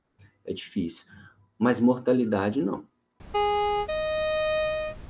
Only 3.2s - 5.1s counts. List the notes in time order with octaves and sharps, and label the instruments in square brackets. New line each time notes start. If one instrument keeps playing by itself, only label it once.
[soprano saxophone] G#4
D#5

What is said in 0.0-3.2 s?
é difícil. Mas mortalidade, não.